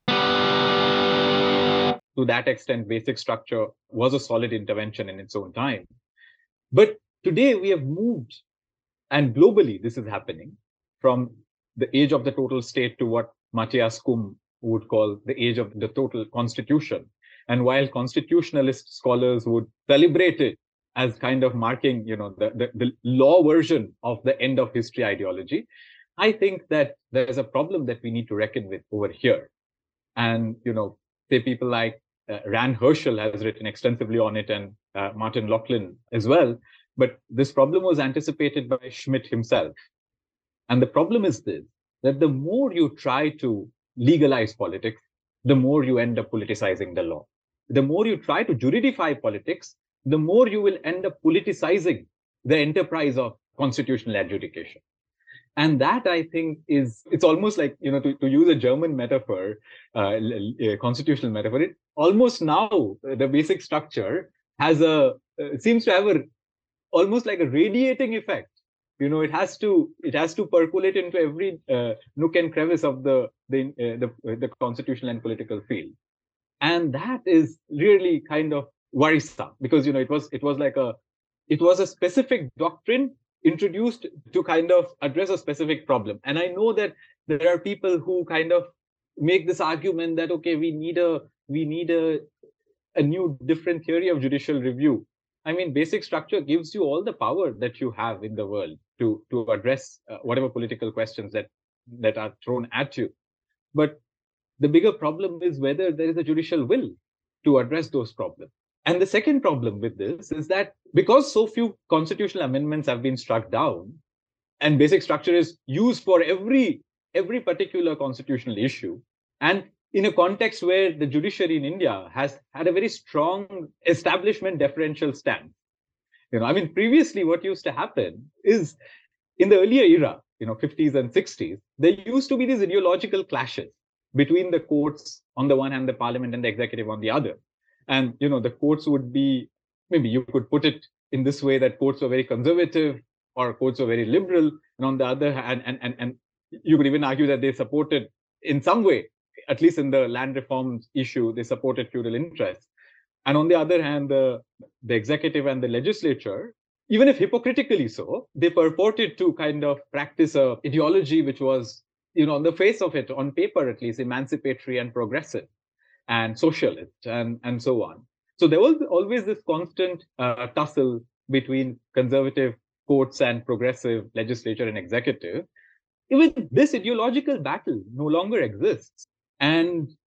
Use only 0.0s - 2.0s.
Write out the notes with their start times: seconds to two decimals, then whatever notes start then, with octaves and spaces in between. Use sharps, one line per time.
0.08 G3 B3